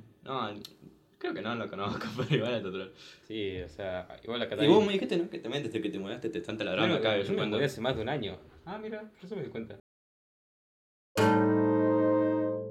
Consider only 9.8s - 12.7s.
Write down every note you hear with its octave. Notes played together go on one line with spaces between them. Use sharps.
A2 G3 D#4 C5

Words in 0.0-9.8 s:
No, creo que no lo conozco, pero igual es otro. Sí, o sea, igual acá Y también- vos me dijiste, ¿no? Que también desde que te mudaste te están taladrando acá. yo yo me mudé hace más de un año. Ah, mira, por eso me di cuenta.